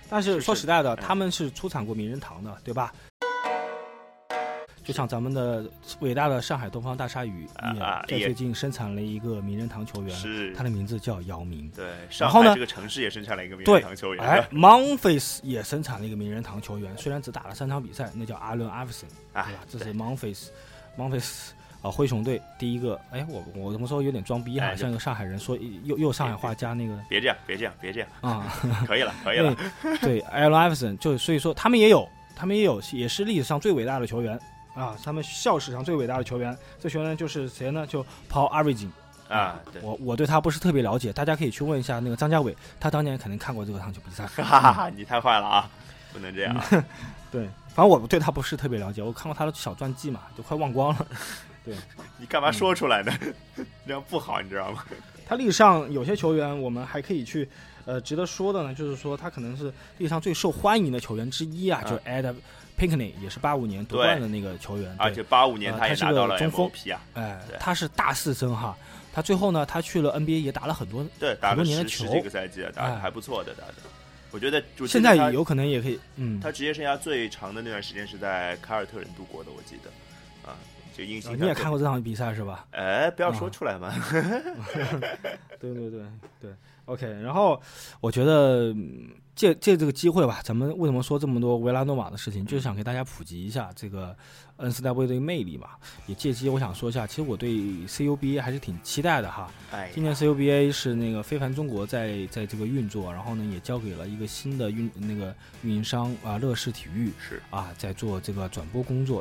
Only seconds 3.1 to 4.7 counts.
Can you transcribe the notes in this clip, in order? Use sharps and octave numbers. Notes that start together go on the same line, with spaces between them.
B4
B2 F#3 A#3
B2 F#3 A#3